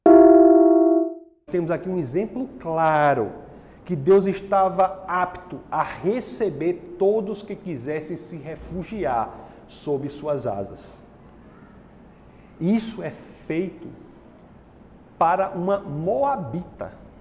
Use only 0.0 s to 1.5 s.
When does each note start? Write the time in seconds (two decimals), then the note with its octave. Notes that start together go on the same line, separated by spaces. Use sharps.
0.06 E4 F4 G4 E5 F5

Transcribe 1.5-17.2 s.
temos aqui um exemplo claro que Deus estava apto a receber todos que quisessem se refugiar sob suas asas. Isso é feito para uma moabita,